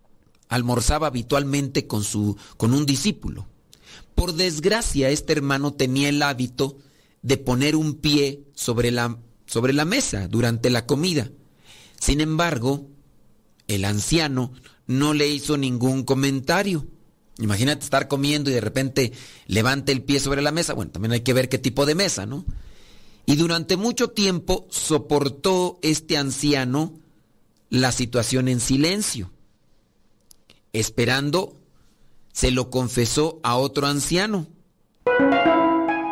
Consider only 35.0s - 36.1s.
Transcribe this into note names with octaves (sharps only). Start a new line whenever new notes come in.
B4
C#4
F5
E4
G#5